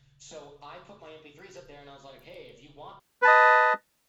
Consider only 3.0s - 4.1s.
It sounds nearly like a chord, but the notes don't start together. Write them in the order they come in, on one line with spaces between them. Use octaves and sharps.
B4 A5 D#5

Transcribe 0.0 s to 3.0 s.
So I put my MP3s up there, and I was like, "Hey, if you want